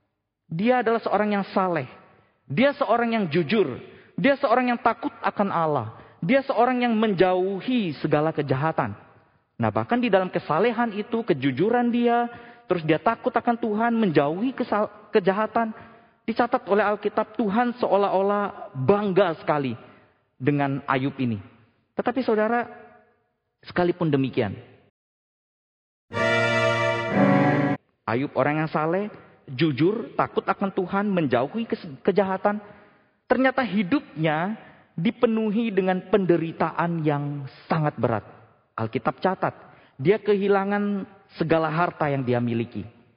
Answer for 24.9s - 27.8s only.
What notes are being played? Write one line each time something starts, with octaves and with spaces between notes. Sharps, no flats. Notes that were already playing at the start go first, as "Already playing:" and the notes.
A#2 A#4 D5 E5
B2 D3 G3 C#4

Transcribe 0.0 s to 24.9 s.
dia adalah seorang yang saleh. Dia seorang yang jujur. Dia seorang yang takut akan Allah. Dia seorang yang menjauhi segala kejahatan. Nah bahkan di dalam kesalehan itu, kejujuran dia, terus dia takut akan Tuhan, menjauhi kejahatan. Dicatat oleh Alkitab Tuhan seolah-olah bangga sekali dengan Ayub ini. Tetapi saudara, sekalipun demikian,